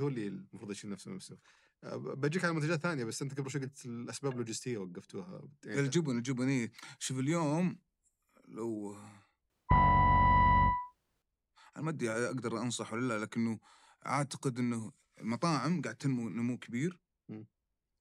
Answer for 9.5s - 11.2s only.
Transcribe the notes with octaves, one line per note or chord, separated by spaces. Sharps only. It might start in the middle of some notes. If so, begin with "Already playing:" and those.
F#1 D2 B5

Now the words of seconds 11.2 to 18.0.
أنا ما أدري أقدر انصح ولا لا لكنه أعتقد إنه المطاعم قاعد تنمو نمو كبير.